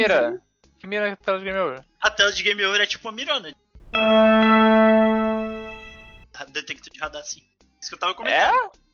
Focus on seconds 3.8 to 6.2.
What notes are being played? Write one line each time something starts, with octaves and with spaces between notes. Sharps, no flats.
A3 E5
E5